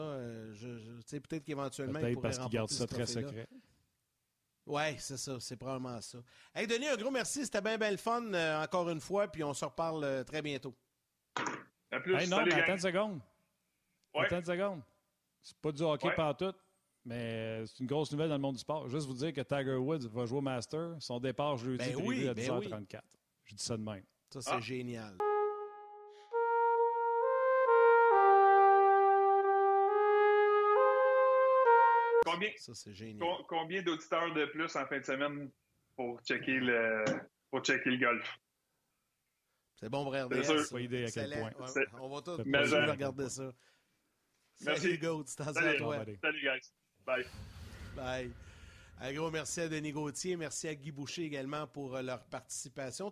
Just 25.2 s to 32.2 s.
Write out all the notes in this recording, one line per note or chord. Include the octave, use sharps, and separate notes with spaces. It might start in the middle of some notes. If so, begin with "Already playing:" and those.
Already playing: G#4
A#4
A#4
C5
A#4
G4
G4
G#4
C5
A#4